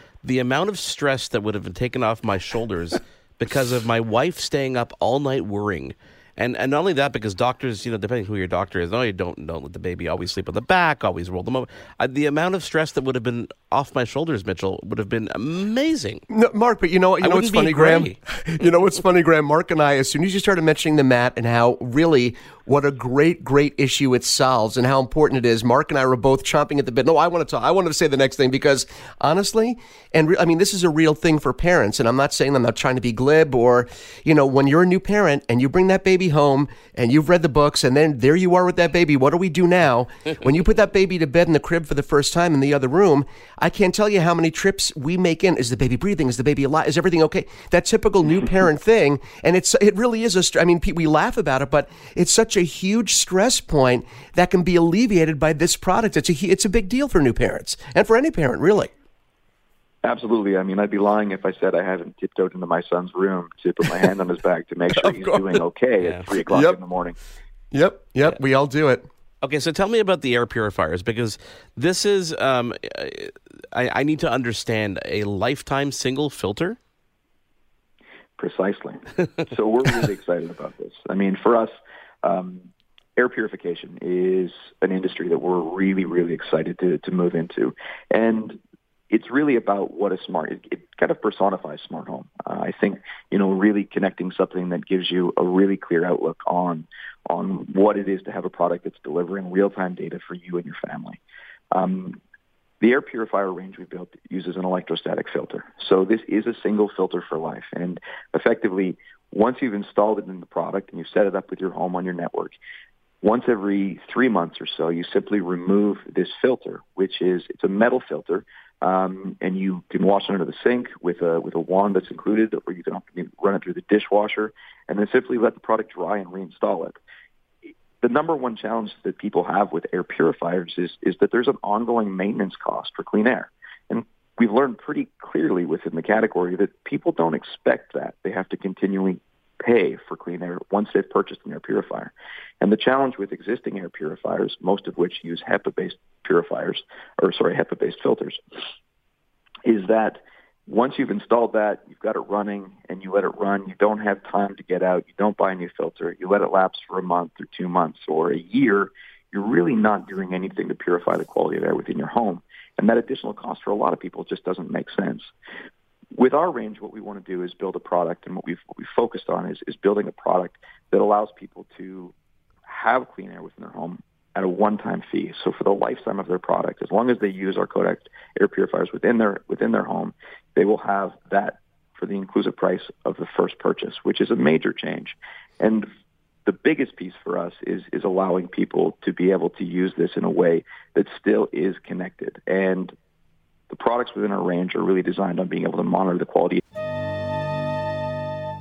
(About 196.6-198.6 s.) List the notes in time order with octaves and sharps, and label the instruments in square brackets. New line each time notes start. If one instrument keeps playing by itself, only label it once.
[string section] G1 A5 [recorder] D#5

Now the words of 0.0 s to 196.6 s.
the amount of stress that would have been taken off my shoulders because of my wife staying up all night worrying and and not only that, because doctors, you know, depending who your doctor is, no, you don't don't let the baby always sleep on the back, always roll them over. Uh, the amount of stress that would have been off my shoulders, Mitchell, would have been amazing. No, Mark, but you know, you know what's funny, Graem? you know what's funny, Graem? Mark and I, as soon as you started mentioning the mat and how really what a great, great issue it solves and how important it is. Mark and I were both chomping at the bit. No, I want to talk. I wanted to say the next thing because honestly, and re- I mean, this is a real thing for parents. And I'm not saying I'm not trying to be glib or, you know, when you're a new parent and you bring that baby home and you've read the books and then there you are with that baby. What do we do now? when you put that baby to bed in the crib for the first time in the other room, I can't tell you how many trips we make in. Is the baby breathing? Is the baby alive? Is everything okay? That typical new parent thing. And it's, it really is a, I mean, we laugh about it, but it's such a huge stress point that can be alleviated by this product. It's a it's a big deal for new parents and for any parent, really. Absolutely. I mean, I'd be lying if I said I haven't tiptoed into my son's room to put my hand on his back to make sure he's course. doing okay yeah. at three o'clock yep. in the morning. Yep, yep. Yeah. We all do it. Okay, so tell me about the air purifiers because this is um, I, I need to understand a lifetime single filter. Precisely. so we're really excited about this. I mean, for us, um, air purification is an industry that we're really, really excited to, to move into. And it's really about what a smart, it, it kind of personifies smart home. Uh, I think, you know, really connecting something that gives you a really clear outlook on, on what it is to have a product that's delivering real-time data for you and your family. Um, the air purifier range we built uses an electrostatic filter. So this is a single filter for life. And effectively, once you've installed it in the product and you've set it up with your home on your network, once every three months or so, you simply remove this filter, which is it's a metal filter, um, and you can wash it under the sink with a with a wand that's included, or you can run it through the dishwasher, and then simply let the product dry and reinstall it. The number one challenge that people have with air purifiers is is that there's an ongoing maintenance cost for clean air, and we've learned pretty clearly within the category that people don't expect that. They have to continually pay for clean air once they've purchased an air purifier. And the challenge with existing air purifiers, most of which use HEPA-based purifiers, or sorry, HEPA-based filters, is that once you've installed that, you've got it running, and you let it run. You don't have time to get out. You don't buy a new filter. You let it lapse for a month or two months or a year. You're really not doing anything to purify the quality of air within your home. And that additional cost for a lot of people just doesn't make sense. With our range, what we want to do is build a product, and what we've, what we've focused on is, is building a product that allows people to have clean air within their home at a one-time fee. So for the lifetime of their product, as long as they use our Kodak air purifiers within their within their home, they will have that for the inclusive price of the first purchase, which is a major change. And the biggest piece for us is is allowing people to be able to use this in a way that still is connected. And the products within our range are really designed on being able to monitor the quality